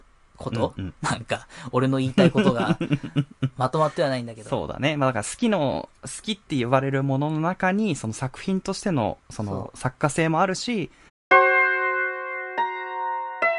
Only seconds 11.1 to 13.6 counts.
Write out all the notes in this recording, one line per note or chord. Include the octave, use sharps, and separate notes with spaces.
F#4 C5
A#5
E5